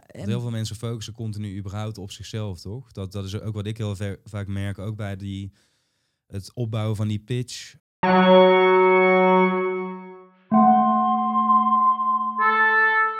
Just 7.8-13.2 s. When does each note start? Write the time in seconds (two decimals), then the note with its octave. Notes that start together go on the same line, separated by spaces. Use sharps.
8.03 F#3 C#6
10.52 A3 F#5 C6
12.40 A4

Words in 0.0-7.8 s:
Want heel veel mensen focussen continu überhaupt op zichzelf, toch? Dat, dat is ook wat ik heel ver- vaak merk, ook bij die, het opbouwen van die pitch.